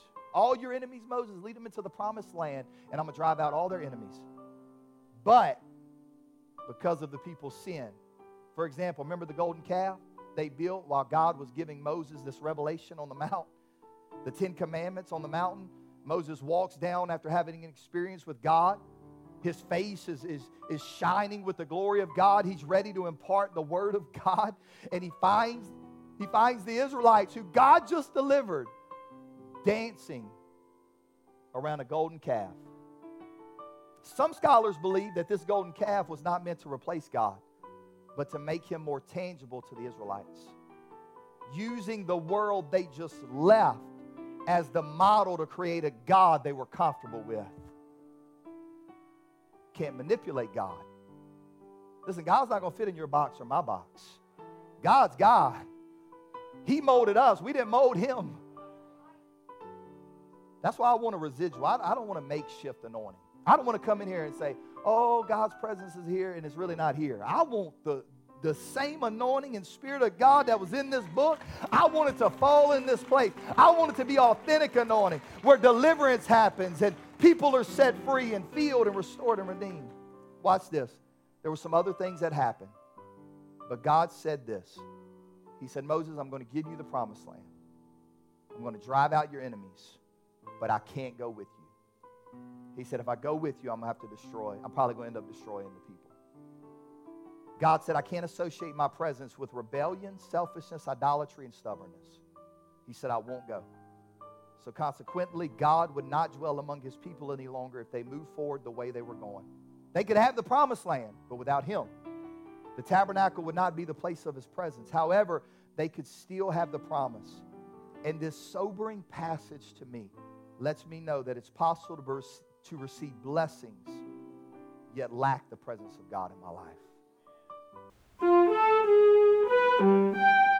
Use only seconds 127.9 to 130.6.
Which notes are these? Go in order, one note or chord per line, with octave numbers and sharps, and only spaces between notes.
F4
A4
G#4
B4
G3
G5